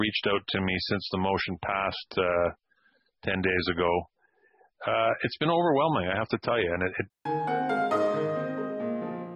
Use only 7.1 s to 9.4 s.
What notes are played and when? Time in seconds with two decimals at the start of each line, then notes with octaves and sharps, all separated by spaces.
7.25 D#3 G#5
7.47 C4 F#5
7.69 G#3 F5
7.91 G#2 D#5
8.13 D#3
8.36 C4
8.57 G#3
8.80 A#2
9.02 F3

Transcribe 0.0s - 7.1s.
reached out to me since the motion passed uh, ten days ago, uh, it's been overwhelming. I have to tell you, and it, it